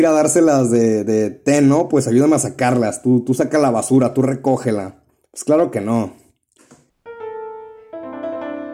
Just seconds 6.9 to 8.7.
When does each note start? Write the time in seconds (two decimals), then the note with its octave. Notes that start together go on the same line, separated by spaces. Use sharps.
7.06 A#4
7.20 A4
7.93 E4
8.03 C4
8.13 D4
8.23 E4
8.32 C4
8.41 D4